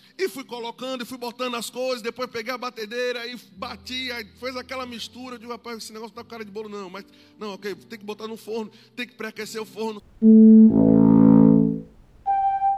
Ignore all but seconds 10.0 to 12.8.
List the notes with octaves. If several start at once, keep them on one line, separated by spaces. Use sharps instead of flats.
A3
A1
G5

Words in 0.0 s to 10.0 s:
E fui colocando, e fui botando as coisas, depois peguei a batedeira e bati, aí fez aquela mistura de rapaz, esse negócio não tá com cara de bolo, não. Mas, não, ok, tem que botar no forno, tem que pré-aquecer o forno.